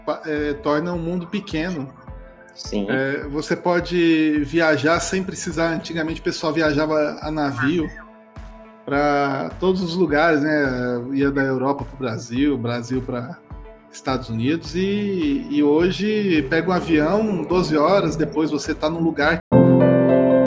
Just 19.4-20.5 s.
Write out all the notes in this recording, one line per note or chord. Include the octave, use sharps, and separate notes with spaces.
C2 C3 F3 A4 C5
B4 D5
C5 E5
C5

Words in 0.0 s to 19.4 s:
é, tornam o mundo pequeno. Sim. É, você pode viajar sem precisar. Antigamente o pessoal viajava a navio para todos os lugares, né? Ia da Europa para o Brasil, Brasil para Estados Unidos e, e hoje pega um avião 12 horas, depois você está num lugar